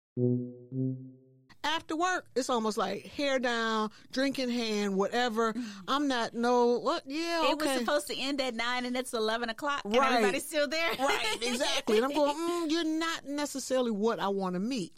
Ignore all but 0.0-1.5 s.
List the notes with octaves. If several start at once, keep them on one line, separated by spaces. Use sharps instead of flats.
B2
C3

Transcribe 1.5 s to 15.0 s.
After work, it's almost like hair down, drink in hand, whatever. I'm not no what yeah, It was supposed to end at nine, and it's eleven o'clock, and Right. everybody's still there. Right, exactly. And I'm going, mm, you're not necessarily what I want to meet.